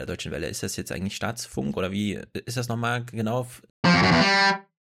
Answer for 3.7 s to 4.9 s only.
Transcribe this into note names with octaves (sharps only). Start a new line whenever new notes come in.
F3
F2
F#2
E2
G3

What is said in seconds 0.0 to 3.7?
der Deutschen Welle? Ist das jetzt eigentlich Staatsfunk oder wie ist das nochmal genau?